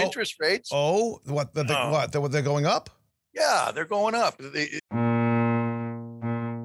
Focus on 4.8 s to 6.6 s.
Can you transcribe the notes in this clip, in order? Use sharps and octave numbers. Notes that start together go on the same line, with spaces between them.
A#2
A#2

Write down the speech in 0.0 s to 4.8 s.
interest rates. Oh, what? The, the, oh. What? They're, they're going up? Yeah, they're going up. They,